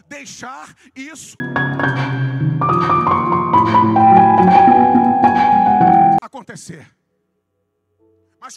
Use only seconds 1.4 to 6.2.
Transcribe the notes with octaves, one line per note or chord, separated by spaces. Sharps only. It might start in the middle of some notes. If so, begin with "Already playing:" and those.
Already playing: C#3 F3 B3 G#6
C#3 G#6
G#6
C3 G6
C3
D#3
D6
F3 D#6
D6
A#3
C6
C#6
F3
C6
A2 B5
B5
A2
G5
F#3
G#5
F#3 G#5
G5
G#5
B3
B3
B3 G#5
G5
G#3
F#5
E3 F#5
G5